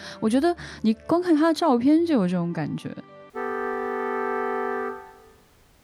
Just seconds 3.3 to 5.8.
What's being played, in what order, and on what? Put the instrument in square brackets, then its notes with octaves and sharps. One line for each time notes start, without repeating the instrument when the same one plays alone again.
[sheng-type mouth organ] B3 G4 A4